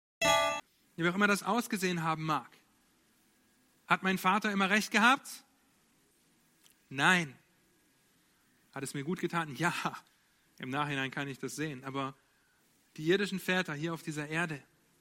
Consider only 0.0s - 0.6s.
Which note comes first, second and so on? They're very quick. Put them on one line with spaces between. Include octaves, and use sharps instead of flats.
E5 D4 G#5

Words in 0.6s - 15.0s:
Wie auch immer das ausgesehen haben mag. Hat mein Vater immer recht gehabt? Nein. Hat es mir gut getan? Ja, im Nachhinein kann ich das sehen. Aber die irdischen Väter hier auf dieser Erde,